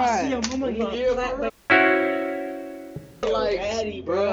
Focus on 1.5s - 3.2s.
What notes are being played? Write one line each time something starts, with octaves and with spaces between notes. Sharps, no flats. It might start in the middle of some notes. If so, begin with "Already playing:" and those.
C#4 E4 F#4 C5 C#5